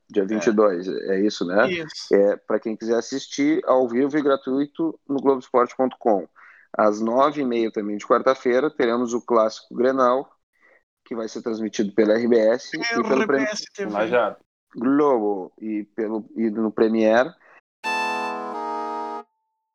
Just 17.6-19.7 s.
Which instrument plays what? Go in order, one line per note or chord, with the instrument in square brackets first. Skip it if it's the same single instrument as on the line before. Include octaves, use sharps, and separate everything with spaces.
[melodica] G#3 B3 E4 [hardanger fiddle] A5
[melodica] A#3 D#4 G#4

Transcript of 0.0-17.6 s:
Dia 22, é, isso, né? Isso. É, para quem quiser assistir ao vivo e gratuito no Globoesporte.com. Às nove e meia também de quarta-feira teremos o clássico Grenal, que vai ser transmitido pela RBS e pelo RBS TV. Globo e, pelo, e no Premiere.